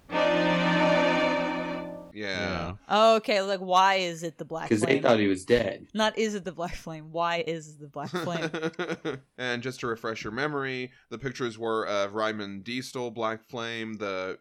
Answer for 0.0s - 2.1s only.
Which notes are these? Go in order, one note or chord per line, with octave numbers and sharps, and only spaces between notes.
F3 C4 D4 D#4 D5